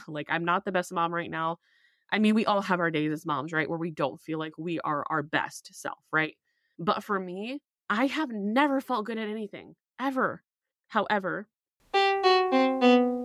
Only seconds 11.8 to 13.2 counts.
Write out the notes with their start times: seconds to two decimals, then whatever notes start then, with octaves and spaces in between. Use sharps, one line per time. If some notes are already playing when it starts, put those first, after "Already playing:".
11.94 G4
12.24 F#4
12.52 C4
12.82 B3